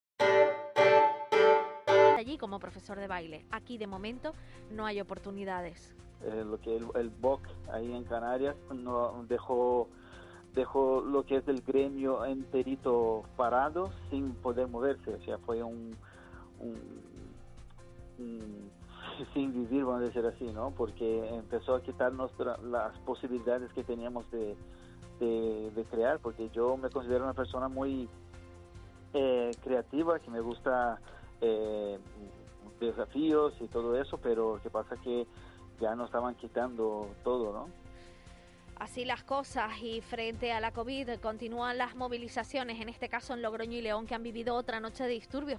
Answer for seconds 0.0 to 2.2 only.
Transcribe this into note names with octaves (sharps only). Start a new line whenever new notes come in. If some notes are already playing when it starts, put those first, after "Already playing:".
A2 G3 D4 A4
A2 G3 D4 A4
A2 G3 D4 A4
A2 G3 D4 A4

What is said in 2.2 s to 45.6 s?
allí como profesor de baile. Aquí de momento no hay oportunidades. Eh, lo que el, el BOC ahí en Canarias dejó lo que es el gremio enterito parado sin poder moverse. O sea, fue un sin vivir, vamos a decir así, ¿no? Porque empezó a quitarnos las posibilidades que teníamos de, de, crear, porque yo me considero una persona muy eh, creativa, que me gusta eh, desafíos y todo eso, pero que pasa que ya nos estaban quitando todo, ¿no? Así las cosas y frente a la COVID continúan las movilizaciones, en este caso en Logroño y León, que han vivido otra noche de disturbios